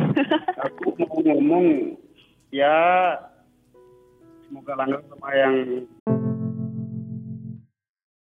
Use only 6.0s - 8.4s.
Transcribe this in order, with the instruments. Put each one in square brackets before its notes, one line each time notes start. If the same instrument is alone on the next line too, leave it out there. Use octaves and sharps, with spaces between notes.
[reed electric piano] A2 C3 F3 A3